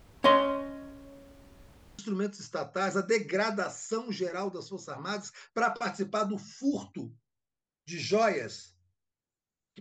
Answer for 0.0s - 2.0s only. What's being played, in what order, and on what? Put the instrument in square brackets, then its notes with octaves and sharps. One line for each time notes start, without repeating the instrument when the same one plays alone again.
[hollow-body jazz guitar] C#4 C#5 D#5 C6